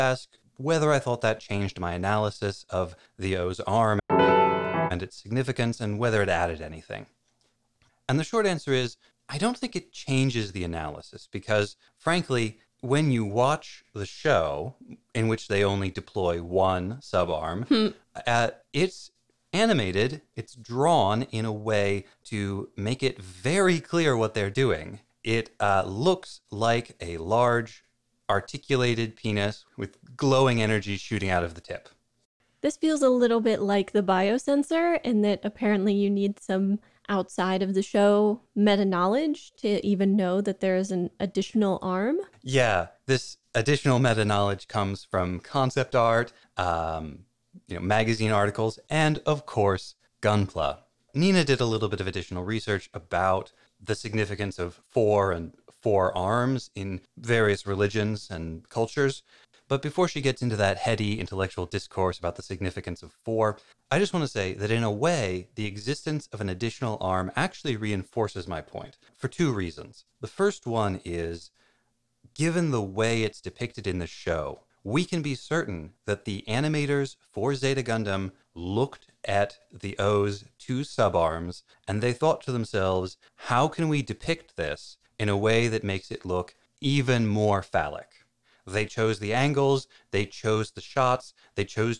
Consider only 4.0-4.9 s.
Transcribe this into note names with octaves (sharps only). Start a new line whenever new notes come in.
F#2 E3 G3 A4
B4
A4
E3